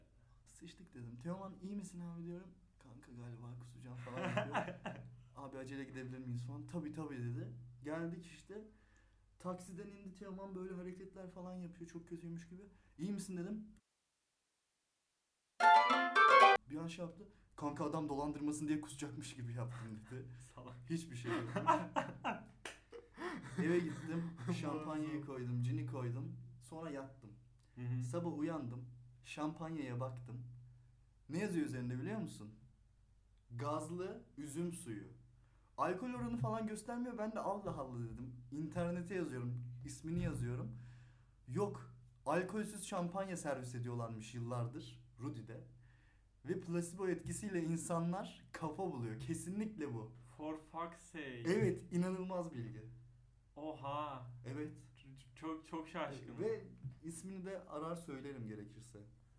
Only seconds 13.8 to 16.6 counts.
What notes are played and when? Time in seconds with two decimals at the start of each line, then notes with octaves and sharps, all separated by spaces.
15.60 F5 F#5 A5
15.74 B3 D5
15.90 C4 F4
16.15 A4 D6 G6
16.28 C#4 C5 C#6
16.40 G4 B4 D#5 G5